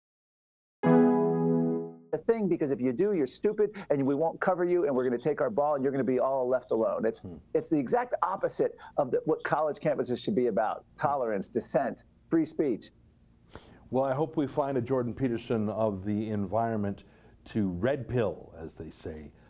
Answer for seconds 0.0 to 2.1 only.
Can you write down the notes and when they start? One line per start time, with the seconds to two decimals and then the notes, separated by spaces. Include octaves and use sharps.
0.83 E3 G3 B3 G#4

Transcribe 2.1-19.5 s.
a thing because if you do, you're stupid and we won't cover you and we're going to take our ball and you're going to be all left alone. It's, hmm. it's the exact opposite of the, what college campuses should be about tolerance, dissent, free speech. Well, I hope we find a Jordan Peterson of the environment to red pill, as they say